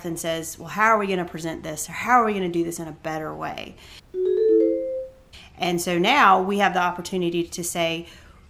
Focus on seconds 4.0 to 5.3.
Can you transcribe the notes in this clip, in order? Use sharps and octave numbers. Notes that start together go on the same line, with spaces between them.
F#4
G#4
A4
E4
C5